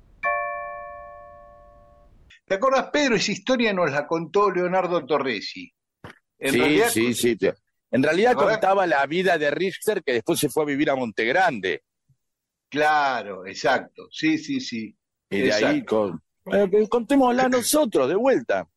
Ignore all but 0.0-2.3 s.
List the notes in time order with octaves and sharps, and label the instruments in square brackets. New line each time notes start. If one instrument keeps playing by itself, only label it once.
[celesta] D5 F5 C#6 A6 D7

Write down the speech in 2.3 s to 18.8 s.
¿Te acuerdas, Pedro? Esa historia nos la contó Leonardo Torresi. En sí, realidad, sí, sí. te- En realidad contaba la vida de Richter que después se fue a vivir a Montegrande. Claro, exacto. Sí, sí, sí. Y de ahí con, eh, contémosla nosotros de vuelta.